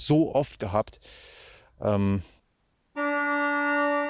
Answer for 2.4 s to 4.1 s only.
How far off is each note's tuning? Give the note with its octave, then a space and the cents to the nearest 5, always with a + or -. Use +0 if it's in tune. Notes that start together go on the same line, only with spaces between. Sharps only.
D4 -25 A#5 -25 D6 -15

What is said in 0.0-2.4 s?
so oft gehabt. Ähm,